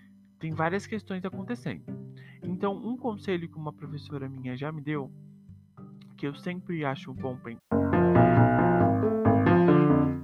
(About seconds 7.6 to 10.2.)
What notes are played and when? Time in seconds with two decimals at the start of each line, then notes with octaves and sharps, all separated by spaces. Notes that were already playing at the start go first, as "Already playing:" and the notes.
7.71 F#1
7.93 F3
8.15 B1
8.37 B1
8.58 F3
8.80 G#1
9.03 A3
9.25 G#1
9.46 F3
9.68 D3
9.90 F2